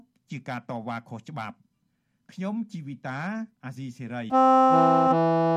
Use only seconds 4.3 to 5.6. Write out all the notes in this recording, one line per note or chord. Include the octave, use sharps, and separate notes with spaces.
C4
E3
E3